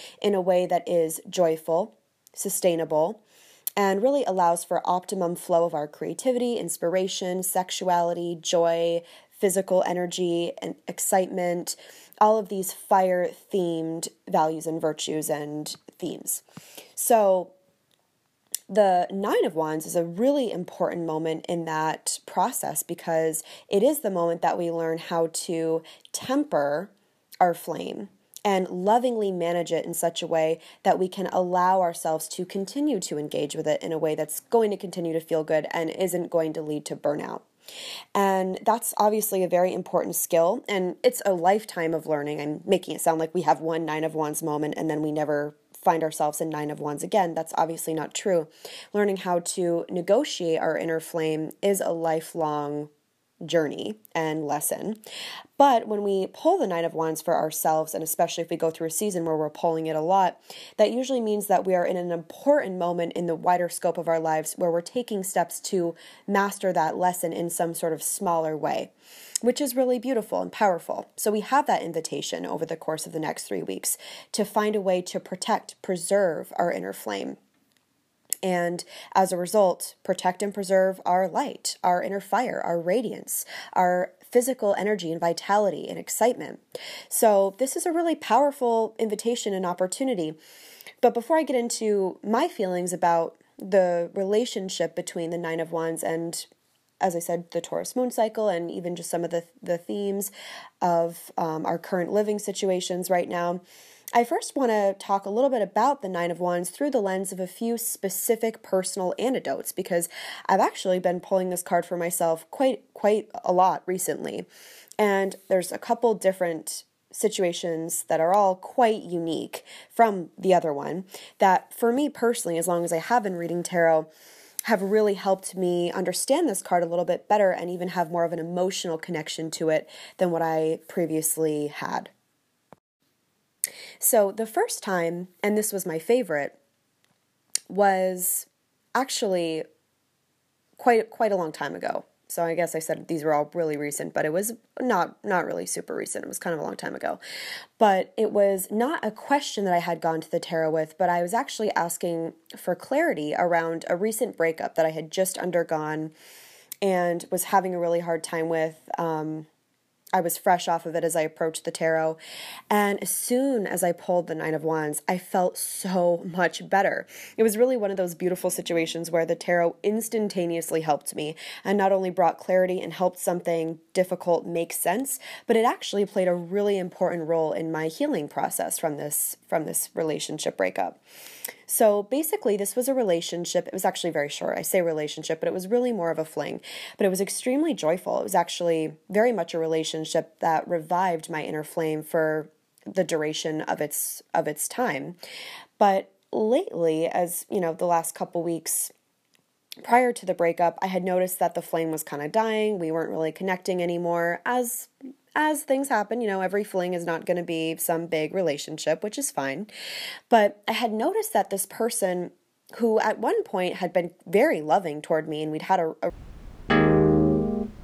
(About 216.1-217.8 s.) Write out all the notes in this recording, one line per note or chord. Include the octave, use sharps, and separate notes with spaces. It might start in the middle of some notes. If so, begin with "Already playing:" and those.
D#2 G#3 A#3 G4